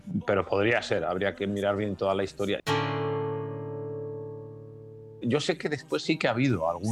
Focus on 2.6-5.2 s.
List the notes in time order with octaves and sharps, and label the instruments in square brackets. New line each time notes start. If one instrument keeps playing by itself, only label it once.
[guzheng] A2 D3 A#3 C#4 D4 F4